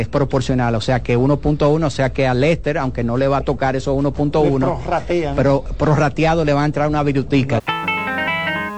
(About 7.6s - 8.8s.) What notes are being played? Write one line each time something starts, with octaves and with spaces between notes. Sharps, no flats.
E3 A4
F#2 A4
G#3
F#2 C4
D#4
E3 E4
F#2
D#4
G#3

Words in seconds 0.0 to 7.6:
Es proporcional, o sea que 1.1, o sea que a Lester, aunque no le va a tocar esos 1.1, Le prorratean. pero prorrateado le va a entrar una virutica.